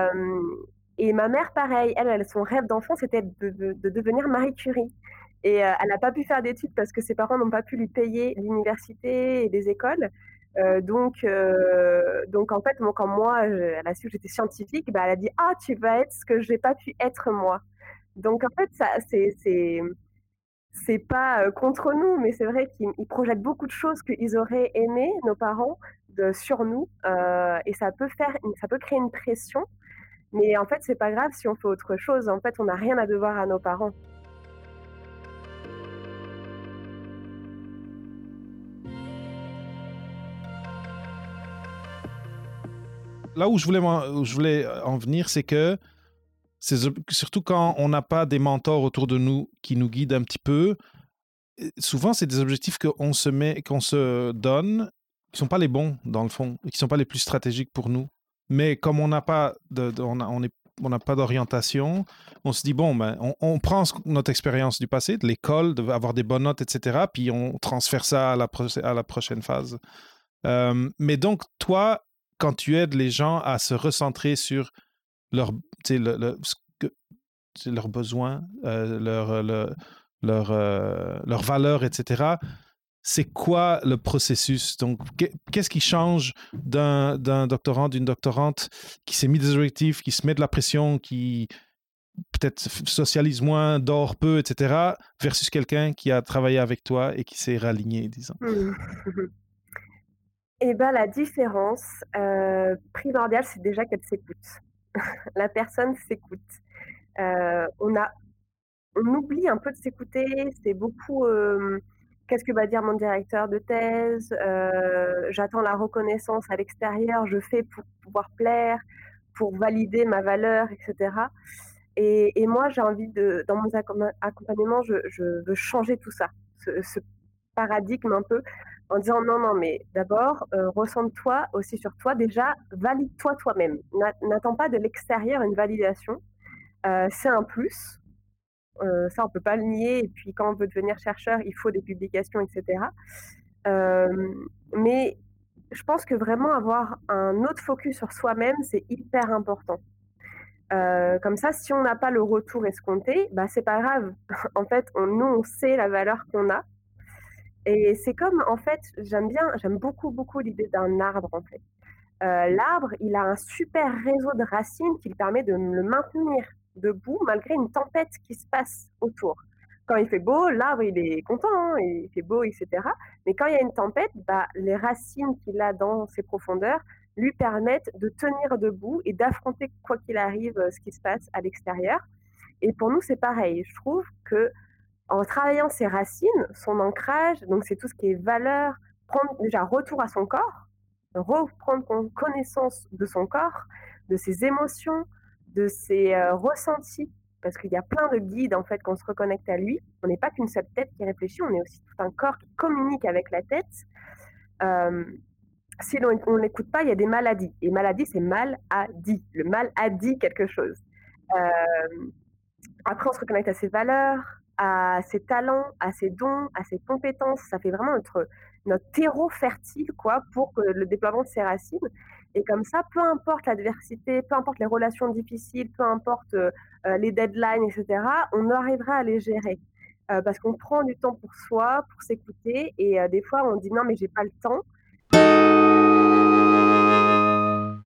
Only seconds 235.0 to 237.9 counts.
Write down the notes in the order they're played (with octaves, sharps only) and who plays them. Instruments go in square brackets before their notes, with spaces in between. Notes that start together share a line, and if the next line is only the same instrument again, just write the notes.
[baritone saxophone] G#2 [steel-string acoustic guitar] D#4 F#4 A4 [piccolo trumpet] D#6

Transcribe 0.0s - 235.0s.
Et ma mère, pareil, elle, elle son rêve d'enfant, c'était de, de, devenir Marie Curie. Et euh, elle n'a pas pu faire d'études parce que ses parents n'ont pas pu lui payer l'université et des écoles. Euh, donc, euh, donc en fait, quand moi, elle a su que j'étais scientifique, bah, elle a dit ah tu vas être ce que j'ai pas pu être moi. Donc en fait, ça, c'est, c'est, c'est pas contre nous, mais c'est vrai qu'ils projettent beaucoup de choses qu'ils auraient aimé nos parents de, sur nous, et ça peut faire, ça peut créer une pression. Mais en fait, c'est pas grave si on fait autre chose. En fait, on n'a rien à devoir à nos parents. Là où je voulais, voulais en venir, c'est que surtout quand on n'a pas des mentors autour de nous qui nous guident un petit peu. Souvent, c'est des objectifs qu'on se met, qu'on se donne, qui sont pas les bons dans le fond, qui sont pas les plus stratégiques pour nous. Mais comme on n'a pas on, n'a pas d'orientation, on se dit, bon, ben, on, prend notre expérience du passé, de l'école, d'avoir des bonnes notes, etc., puis on transfère ça à la, prochaine phase. Euh, mais donc, toi, quand tu aides les gens à se recentrer sur leur, le, leurs besoins, euh, euh, leurs valeurs, etc., c'est quoi le processus? Donc, qu'est-ce qui change d'un, doctorant, d'une doctorante qui s'est mis des objectifs, qui se met de la pression, qui peut-être socialise moins, dort peu, etc., versus quelqu'un qui a travaillé avec toi et qui s'est raligné, disons? Mmh. Eh bien, la différence euh, primordiale, c'est déjà qu'elle s'écoute. la personne s'écoute. Euh, on a, on oublie un peu de s'écouter. C'est beaucoup euh, qu'est-ce que va dire mon directeur de thèse, euh, j'attends la reconnaissance à l'extérieur, je fais pour pouvoir plaire, pour valider ma valeur, etc. Et, moi, j'ai envie de, dans mon accompagnement, je, veux changer tout ça, ce, paradigme un peu, en disant non, non, mais d'abord, euh, ressens-toi aussi sur toi, déjà, valide-toi toi-même. N'attends pas de l'extérieur une validation. Euh, c'est un plus, euh, ça, on peut pas le nier. Et puis, quand on veut devenir chercheur, il faut des publications, etc. Euh, mais je pense que vraiment avoir un autre focus sur soi-même, c'est hyper important. Euh, comme ça, si on n'a pas le retour escompté, bah c'est pas grave. en fait, nous, on sait la valeur qu'on a. Et c'est comme, en fait, j'aime bien, j'aime beaucoup, beaucoup l'idée d'un arbre, en fait. L'arbre, il a un super réseau de racines qui lui permet de le maintenir debout malgré une tempête qui se passe autour. Quand il fait beau, l'arbre il est content, hein, il fait beau, etc. Mais quand il y a une tempête, bah, les racines qu'il a dans ses profondeurs lui permettent de tenir debout et d'affronter quoi qu'il arrive ce qui se passe à l'extérieur. Et pour nous, c'est pareil. Je trouve que en travaillant ses racines, son ancrage, donc c'est tout ce qui est valeur, prendre déjà retour à son corps, reprendre connaissance de son corps, de ses émotions, de ses euh, ressentis, parce qu'il y a plein de guides en fait qu'on se reconnecte à lui. On n'est pas qu'une seule tête qui réfléchit, on est aussi tout un corps qui communique avec la tête. Euh, si on n'écoute pas, il y a des maladies. Et maladie, c'est mal a dit. Le mal a dit quelque chose. Euh, après, on se reconnecte à ses valeurs, à ses talents, à ses dons, à ses compétences. Ça fait vraiment notre, notre terreau fertile quoi, pour le déploiement de ses racines. Et comme ça, peu importe l'adversité, peu importe les relations difficiles, peu importe euh, euh, les deadlines, etc., on arrivera à les gérer. Euh, parce qu'on prend du temps pour soi, pour s'écouter. Et des fois, on dit non, mais j'ai pas le temps.